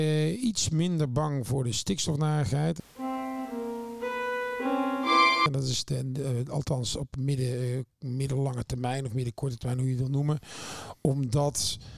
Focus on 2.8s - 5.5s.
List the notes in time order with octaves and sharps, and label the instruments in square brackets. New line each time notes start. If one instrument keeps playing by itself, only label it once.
[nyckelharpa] C4 E5
A#3
B4
C4 C#4
[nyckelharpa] E4 B4 [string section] C6 D6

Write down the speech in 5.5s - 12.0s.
En dat is de, althans op midden, middellange termijn of middenkorte termijn, hoe je het wil noemen. Omdat